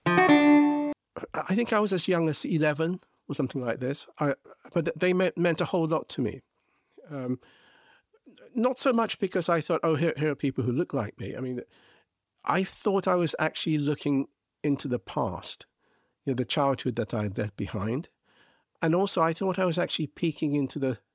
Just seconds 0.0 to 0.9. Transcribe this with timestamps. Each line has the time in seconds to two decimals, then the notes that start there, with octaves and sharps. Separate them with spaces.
0.06 F3
0.17 F#4
0.29 D4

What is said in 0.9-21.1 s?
I think I was as young as 11 or something like this. I, but they meant, meant a whole lot to me. Um, not so much because I thought, oh, here, here are people who look like me. I mean, I thought I was actually looking into the past, you know, the childhood that I left behind. And also, I thought I was actually peeking into the